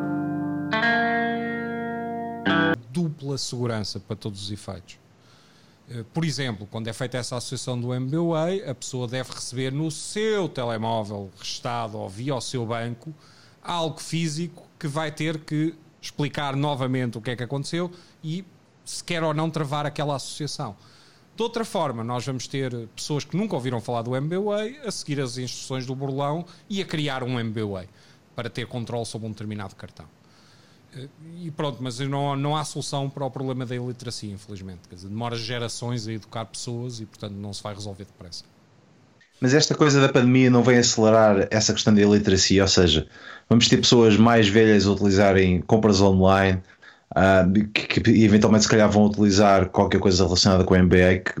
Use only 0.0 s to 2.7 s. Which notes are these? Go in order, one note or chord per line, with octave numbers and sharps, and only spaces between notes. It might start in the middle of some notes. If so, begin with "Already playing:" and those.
Already playing: G2 D3 F3
A3
A#3
G2 E3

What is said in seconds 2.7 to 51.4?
dupla segurança para todos os efeitos. Eh, por exemplo, quando é feita essa associação do MBWay, a pessoa deve receber no seu telemóvel restado ou via o seu banco algo físico que vai ter que explicar novamente o que é que aconteceu e se quer ou não travar aquela associação. De outra forma, nós vamos ter pessoas que nunca ouviram falar do MBWay a seguir as instruções do burlão e a criar um MBWay para ter controle sobre um determinado cartão. Eh, e pronto, mas não, não há solução para o problema da iliteracia, infelizmente. Quer dizer, demora gerações a educar pessoas e, portanto, não se vai resolver depressa. Mas esta coisa da pandemia não vem acelerar essa questão da iliteracia, ou seja, vamos ter pessoas mais velhas a utilizarem compras online, uh, que, que, eventualmente se calhar vão utilizar qualquer coisa relacionada com o MBA, que,